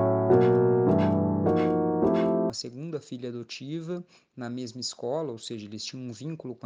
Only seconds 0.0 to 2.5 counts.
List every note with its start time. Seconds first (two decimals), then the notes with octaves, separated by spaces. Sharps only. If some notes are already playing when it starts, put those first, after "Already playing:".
Already playing: A2 F#3 A3 C#4
0.30 B2 F#3 A#3
0.86 G2 E3 A3
1.44 F3 A#3 D#4 F#4
2.02 F3 A3 C4 E4 G4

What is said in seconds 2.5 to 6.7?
a segunda filha adotiva na mesma escola, ou seja, eles tinham um vínculo com